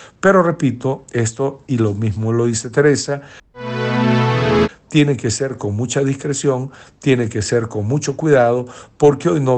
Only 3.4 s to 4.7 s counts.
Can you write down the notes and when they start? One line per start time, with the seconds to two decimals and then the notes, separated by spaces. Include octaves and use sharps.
3.54 B2 A3 B4
3.89 A4
4.23 E2 C#3 E3 A3 G#4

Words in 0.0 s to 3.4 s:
Pero repito, esto, y lo mismo lo dice Teresa,